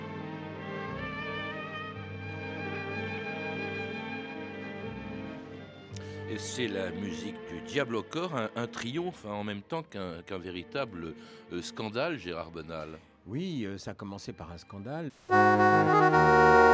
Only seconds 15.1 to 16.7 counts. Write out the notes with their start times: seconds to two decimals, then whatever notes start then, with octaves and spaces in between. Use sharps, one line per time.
15.30 G#2 F#4
15.58 F#4
15.72 D#3
15.86 F#4
15.92 G#4
16.00 F#4
16.12 D#2 F#4 A#4
16.54 D#3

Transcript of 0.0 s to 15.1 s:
Et c'est la musique du Diable au corps, un, un triomphe hein, en même temps qu'un véritable euh, scandale, Gérard Benal. Oui, euh, ça a commencé par un scandale.